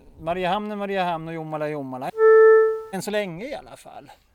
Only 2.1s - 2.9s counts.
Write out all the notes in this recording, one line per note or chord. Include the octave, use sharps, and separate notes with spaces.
A4